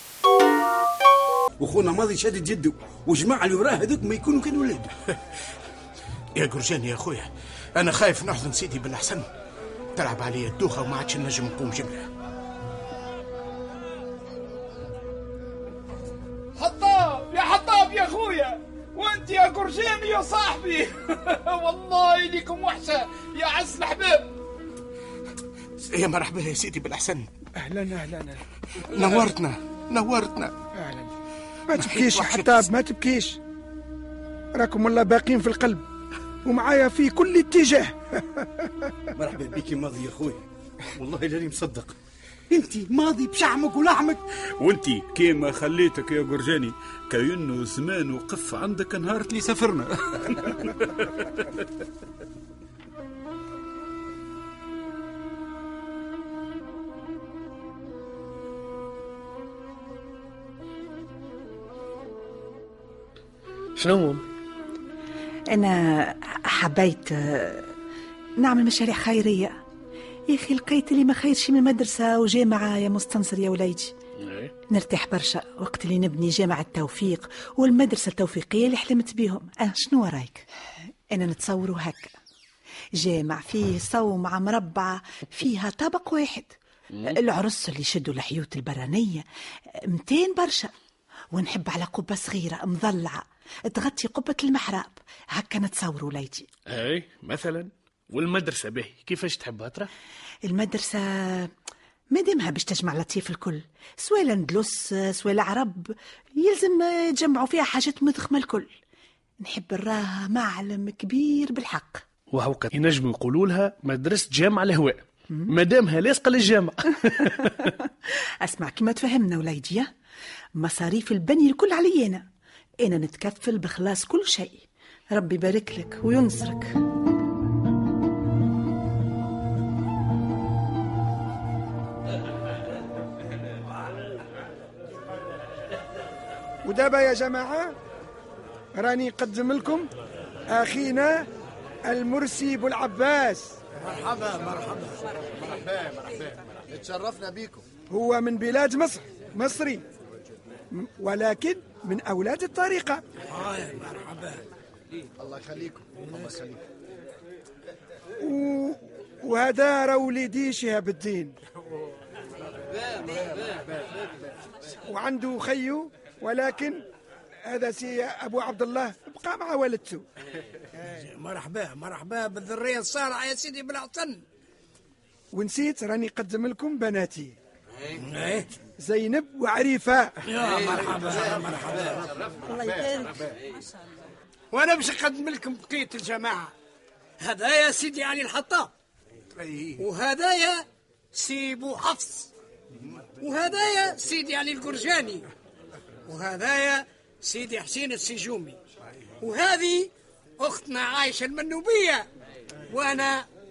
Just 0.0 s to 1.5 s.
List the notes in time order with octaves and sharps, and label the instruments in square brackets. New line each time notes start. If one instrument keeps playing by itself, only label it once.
[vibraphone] G4 B4 F#5 [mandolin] C#6
[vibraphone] D4 A4 [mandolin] F4 F#4 A#4
[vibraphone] F5 D6
[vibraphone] C#5 [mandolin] G5 C#6
[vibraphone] B4 C6